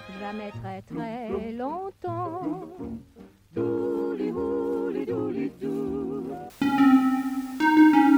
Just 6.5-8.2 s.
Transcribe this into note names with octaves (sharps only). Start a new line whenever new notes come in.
C#4
C4
D#4
D#4
C#4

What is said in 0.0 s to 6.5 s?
jamais très très longtemps. Douli douli douli doo.